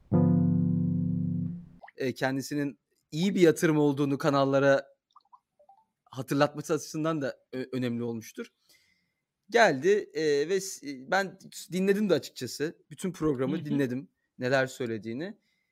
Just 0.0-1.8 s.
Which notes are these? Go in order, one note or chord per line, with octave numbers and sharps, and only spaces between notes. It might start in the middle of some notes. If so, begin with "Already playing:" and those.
G#2 D3 F3 B3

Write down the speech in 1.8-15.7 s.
eee, kendisinin iyi bir yatırım olduğunu kanallara hatırlatması açısından da önemli olmuştur. Geldi eee, ve ben dinledim de açıkçası. Bütün programı dinledim neler söylediğini.